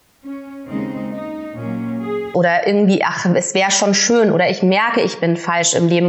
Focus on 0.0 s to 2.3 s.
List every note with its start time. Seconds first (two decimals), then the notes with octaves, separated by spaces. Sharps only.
0.23 C#4
0.67 D#2 C#3 G#3 C4 D#4
1.11 D#4
1.55 A#2 F#3 A#3 C#4
2.00 G#4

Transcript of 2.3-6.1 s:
Oder irgendwie, ach, es wäre schon schön. Oder ich merke, ich bin falsch im Leben.